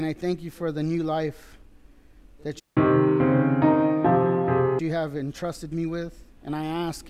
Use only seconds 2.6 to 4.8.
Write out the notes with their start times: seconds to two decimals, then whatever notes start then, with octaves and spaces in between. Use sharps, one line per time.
2.77 C3 D#3
3.20 C#3 C4
3.62 D#3 D#4
4.04 C3 F3
4.48 C3 G#4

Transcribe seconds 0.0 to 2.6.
I thank you for the new life that